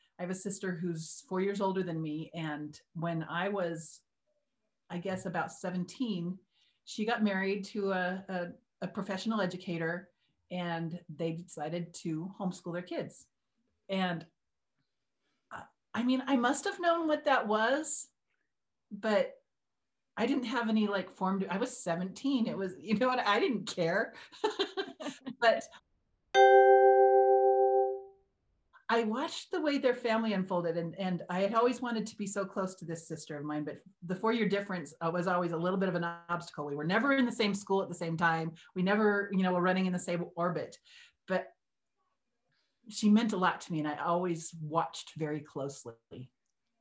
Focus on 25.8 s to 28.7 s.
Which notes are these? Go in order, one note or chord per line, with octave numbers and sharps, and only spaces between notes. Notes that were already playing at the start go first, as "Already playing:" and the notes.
G4 C5 G5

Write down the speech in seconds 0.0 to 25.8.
I have a sister who's four years older than me. And when I was I guess about 17, she got married to a, a, a professional educator and they decided to homeschool their kids. And I mean, I must have known what that was, but I didn't have any like form. To, I was 17. It was, you know what? I didn't care. but